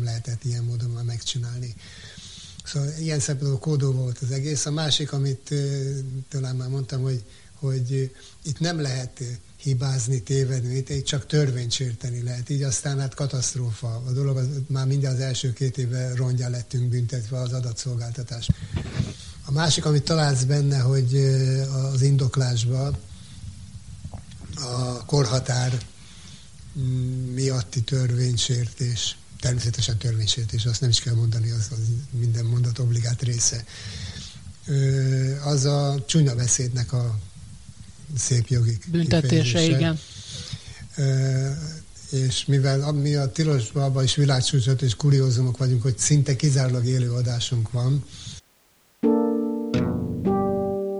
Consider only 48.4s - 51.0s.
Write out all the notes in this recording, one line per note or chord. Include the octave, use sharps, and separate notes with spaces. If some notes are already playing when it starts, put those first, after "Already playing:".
A#3 D4 A4
G1 F2 B2
G3 G4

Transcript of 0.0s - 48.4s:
lehetett ilyen módon már megcsinálni. Szóval ilyen szempontból kódó volt az egész. A másik, amit talán már mondtam, hogy hogy itt nem lehet hibázni, tévedni, itt csak törvényt sérteni lehet. Így aztán hát katasztrófa. A dolog az, már minden az első két évben rongyá lettünk büntetve az adatszolgáltatás. A másik, amit találsz benne, hogy az indoklásban a korhatár miatti törvénysértés, természetesen törvénysértés, azt nem is kell mondani, az, az minden mondat obligát része. Az a csúnya beszédnek a szép jogi Büntetése, igen. És mivel mi a Tilosban is világcsúcsot és kuriózumok vagyunk, hogy szinte kizárólag élő adásunk van,